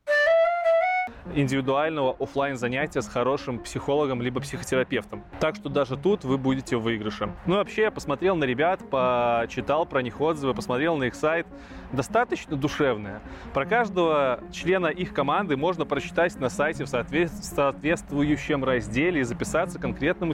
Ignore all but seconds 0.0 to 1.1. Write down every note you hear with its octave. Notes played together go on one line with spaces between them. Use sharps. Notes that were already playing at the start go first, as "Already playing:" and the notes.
D5
E5
F5
E5
F#5